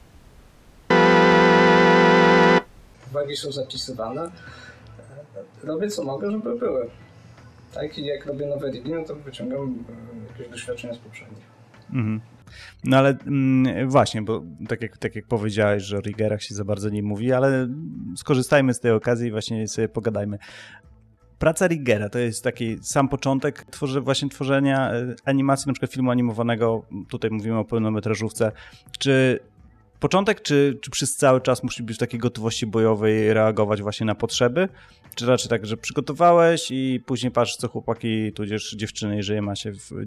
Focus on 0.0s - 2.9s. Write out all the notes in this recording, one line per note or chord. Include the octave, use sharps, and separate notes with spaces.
F3 G3 B3 A4 B4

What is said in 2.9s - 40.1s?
uwagi są zapisywane. Robię co mogę, żeby były. Tak i jak robię nowe ligi, no to wyciągam e, jakieś doświadczenia z poprzednich. Mhm. No ale mm, właśnie, bo tak jak, tak jak powiedziałeś, że o Rigerach się za bardzo nie mówi, ale skorzystajmy z tej okazji i właśnie sobie pogadajmy. Praca Riggera to jest taki sam początek tworzy, właśnie tworzenia e, animacji, na przykład filmu animowanego, tutaj mówimy o pełnometrażówce. Czy początek, czy, czy przez cały czas musi być w takiej gotowości bojowej reagować właśnie na potrzeby? Czy raczej tak, że przygotowałeś i później patrzysz, co chłopaki, tudzież dziewczyny, jeżeli macie w,